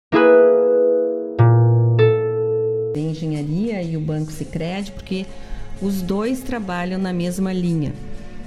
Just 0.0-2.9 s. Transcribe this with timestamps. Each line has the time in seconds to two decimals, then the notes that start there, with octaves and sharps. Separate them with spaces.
0.12 A#3 E4 G#4 B4
1.39 A#2
1.99 A4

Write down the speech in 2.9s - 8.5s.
Engenharia e o Banco Sicredi, porque os dois trabalham na mesma linha,